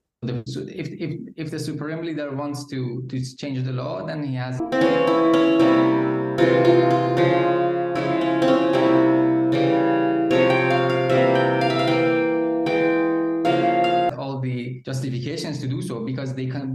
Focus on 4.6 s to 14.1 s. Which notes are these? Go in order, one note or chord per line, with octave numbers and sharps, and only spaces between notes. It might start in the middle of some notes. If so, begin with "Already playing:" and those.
Already playing: A#3 E4
C4
E3 G#3 C#4
E4
C#4
C3 G3 A#3 E4
C3 E3 G#3 F4
F4
F4
C#3 F3 G#3
C#3 F3 G#3 E4
C#4
C4
C#4
C3 G3 A#3 E4
C#3 E3 G3
C3 F3 G#3 C#5
G5
F5
F5
C3 E3 G3 A#3 E5
G5
F5
E5
F5
E3 A#3 G5
E3 G#3 G5
C#3 F3 A#3 F5
F5